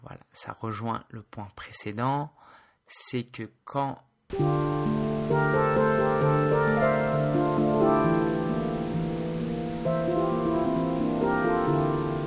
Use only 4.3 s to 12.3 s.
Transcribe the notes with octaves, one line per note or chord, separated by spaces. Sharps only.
G4
D3 D4 F4
A3
D3 G4 A#4
A4 C5
A3 A4 C5
G4 A#4
D3 A4 C5
A#4 D5
A3
F5
C5 E5
D3
D4 F4
A3 D4 F4
A4
E4 G4
E3
A#3
E3
A#3
E3 C5 E5
F4
E4 G4
A#3
E4
F4
C4 E4
E3 C4
A#3 D4
A#3 G4 A#4
F4 A4
D3 E4 G4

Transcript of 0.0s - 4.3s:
Voilà, ça rejoint le point précédent, c'est que quand